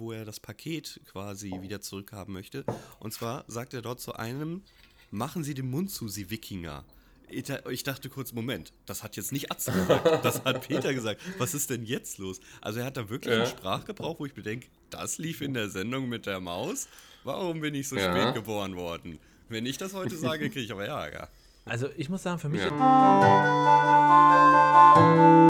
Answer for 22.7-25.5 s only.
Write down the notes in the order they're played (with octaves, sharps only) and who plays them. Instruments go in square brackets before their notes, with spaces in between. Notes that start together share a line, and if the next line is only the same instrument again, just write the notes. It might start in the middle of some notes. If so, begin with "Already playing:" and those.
Already playing: [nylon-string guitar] D3
[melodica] C4
G3
[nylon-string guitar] D3 [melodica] B4
[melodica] B4
D4
D4
F4
C5
D4
F4
[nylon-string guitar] E3 [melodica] D4
[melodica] D4